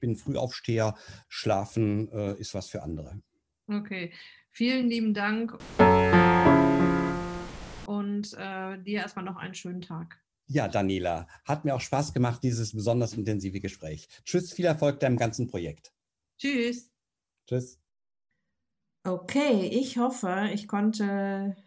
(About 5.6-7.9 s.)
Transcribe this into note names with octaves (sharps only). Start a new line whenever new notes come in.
F#2 A4
F3
C#3 E4
F3